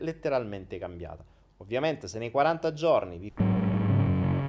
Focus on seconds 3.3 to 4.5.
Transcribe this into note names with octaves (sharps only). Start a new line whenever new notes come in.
G#2 F#3
G#2
G#2
C#3
F#2
C#3